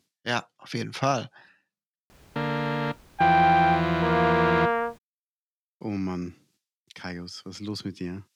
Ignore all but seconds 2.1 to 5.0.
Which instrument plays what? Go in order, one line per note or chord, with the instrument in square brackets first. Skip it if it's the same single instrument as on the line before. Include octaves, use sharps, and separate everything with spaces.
[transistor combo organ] D3 A#3
[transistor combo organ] E2 E3 F3 [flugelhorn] G5
[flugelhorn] A#3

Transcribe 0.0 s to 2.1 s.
Ja, auf jeden Fall.